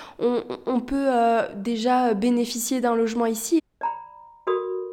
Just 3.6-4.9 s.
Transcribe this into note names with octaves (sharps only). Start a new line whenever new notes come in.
D5 A#5 B5
F#4 A4 A#4 D5 B5 D#6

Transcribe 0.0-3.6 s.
euh, on, peut euh, déjà bénéficier d'un logement ici?